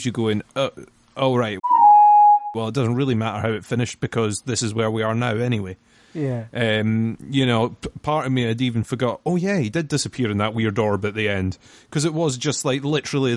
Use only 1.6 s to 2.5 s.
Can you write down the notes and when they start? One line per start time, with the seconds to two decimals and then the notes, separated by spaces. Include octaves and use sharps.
1.64 B5
1.72 A#5
1.80 G#5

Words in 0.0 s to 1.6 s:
you going, uh, "Oh right,